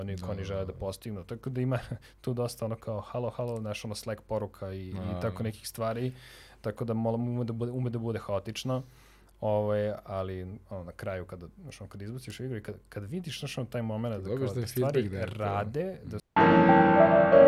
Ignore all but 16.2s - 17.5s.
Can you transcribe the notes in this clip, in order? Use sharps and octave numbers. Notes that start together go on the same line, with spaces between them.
G1 F2 E3 A#3 C#4 A5
G5
D5
E5
A#3 C#4 C#5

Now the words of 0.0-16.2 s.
oni, koje oni žele da postignu. Tako da ima tu dosta ono kao halo, halo, znaš, ono Slack poruka i, i tako nekih stvari. Tako da moram ume da bude, ume da bude haotično. Ovaj, ali ono, na kraju kada, znaš, ono, kada izbaciš igru i kada, kada vidiš znaš, ono, taj moment da, kao, da stvari da rade, da mm.